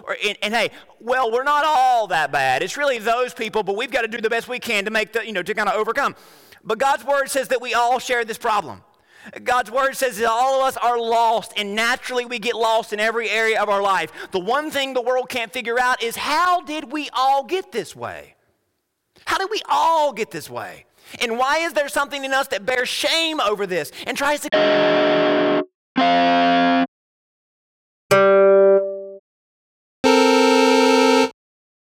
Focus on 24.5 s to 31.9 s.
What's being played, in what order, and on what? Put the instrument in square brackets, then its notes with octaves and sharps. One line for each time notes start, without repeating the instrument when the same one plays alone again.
[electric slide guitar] D4 F#4 G#4 D#5
C4 C5 F5
[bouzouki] G3
[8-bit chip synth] C4 A4 A#4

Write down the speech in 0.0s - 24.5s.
Or, and, and, hey, well, we're not all that bad. It's really those people, but we've got to do the best we can to make the, you know, to kind of overcome. But God's word says that we all share this problem. God's word says that all of us are lost, and naturally we get lost in every area of our life. The one thing the world can't figure out is how did we all get this way? How did we all get this way? And why is there something in us that bears shame over this and tries to